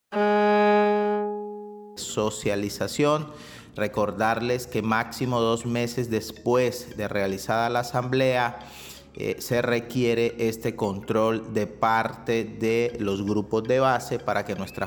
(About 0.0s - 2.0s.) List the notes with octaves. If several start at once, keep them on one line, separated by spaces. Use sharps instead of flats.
G#3